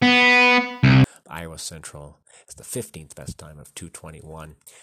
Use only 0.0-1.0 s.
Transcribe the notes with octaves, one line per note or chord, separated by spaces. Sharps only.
B3
C2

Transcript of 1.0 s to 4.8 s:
Iowa Central, is the 15th best time of 221.